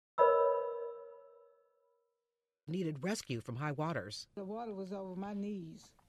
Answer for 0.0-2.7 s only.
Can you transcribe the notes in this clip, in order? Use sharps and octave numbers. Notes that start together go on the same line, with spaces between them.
A#4 B4 C#5 D#5 B5 E6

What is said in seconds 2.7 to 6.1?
needed rescue from high waters. The water was over my knees,